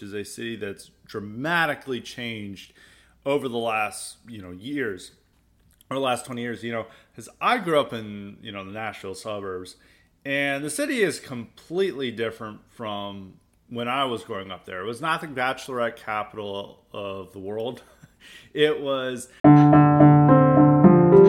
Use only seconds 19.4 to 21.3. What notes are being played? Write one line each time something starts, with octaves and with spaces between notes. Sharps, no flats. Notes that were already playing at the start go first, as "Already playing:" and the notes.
D3
D3
D3
C4
D3
F3
G3